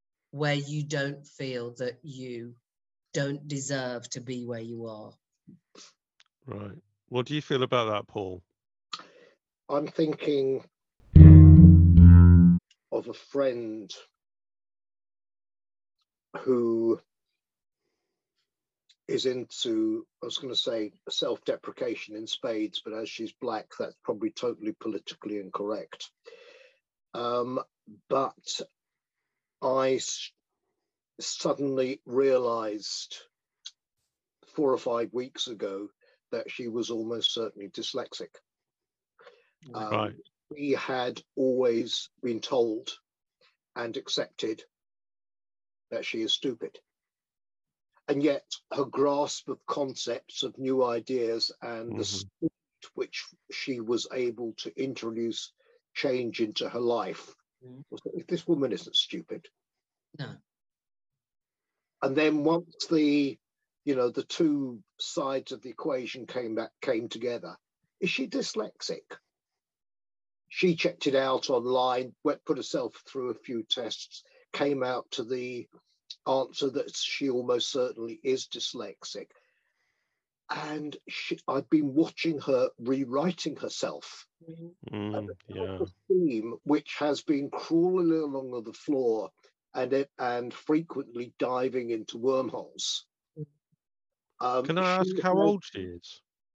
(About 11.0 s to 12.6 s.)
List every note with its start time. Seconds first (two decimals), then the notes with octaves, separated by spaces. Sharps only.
11.16 F2 D#3
11.57 F2
11.97 F2